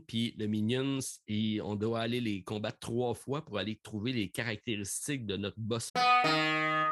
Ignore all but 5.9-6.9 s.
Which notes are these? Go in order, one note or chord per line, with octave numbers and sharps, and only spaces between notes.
B3
D#3